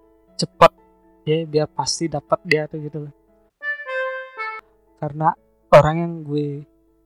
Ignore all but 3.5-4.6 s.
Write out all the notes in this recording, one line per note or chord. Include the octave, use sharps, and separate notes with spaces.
D5
C5
A4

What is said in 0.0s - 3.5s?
cepat ya biar pasti dapat dia tuh gitu